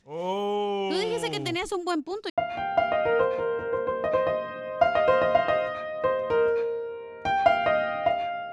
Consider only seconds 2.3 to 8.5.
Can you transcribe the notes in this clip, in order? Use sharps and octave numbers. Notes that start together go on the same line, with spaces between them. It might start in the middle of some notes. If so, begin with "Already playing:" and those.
F5
G5
F5
D#5
A#4
C5
A#4
A#4
C5
C5
D#5
C5
D#5
F5
D#5
C5
D#5
F5
D#5
C5
A#4
G5
F5
D#5
F5